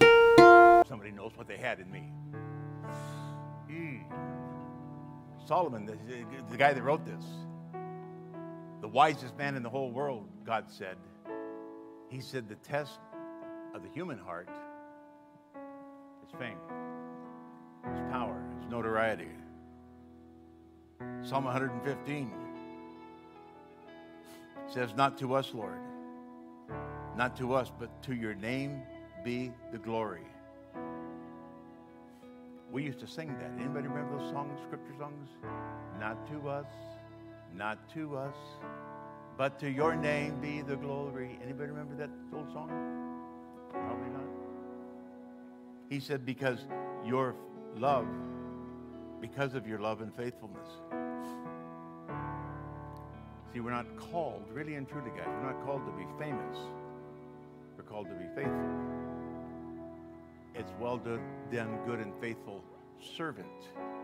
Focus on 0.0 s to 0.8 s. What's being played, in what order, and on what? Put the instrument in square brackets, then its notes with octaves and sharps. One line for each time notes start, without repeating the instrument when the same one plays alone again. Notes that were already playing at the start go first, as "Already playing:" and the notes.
[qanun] A#4
F4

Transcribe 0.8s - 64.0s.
somebody knows what they had in me. Hmm. Solomon, the, the guy that wrote this, the wisest man in the whole world, God said, he said the test of the human heart is fame, notoriety. Psalm 115 says, Not to us, Lord, not to us, but to your name be the glory. We used to sing that. Anybody remember those songs, scripture songs? Not to us, not to us, but to your name be the glory. Anybody remember that old song? Probably not. He said, because your love, because of your love and faithfulness. See, we're not called, really and truly, guys, we're not called to be famous. We're called to be faithful. It's well done, good and faithful servant,